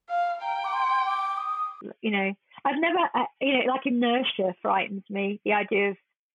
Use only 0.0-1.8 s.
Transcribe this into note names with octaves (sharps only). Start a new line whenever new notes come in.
F5
G5 A#5
D6
C6
D6
D#6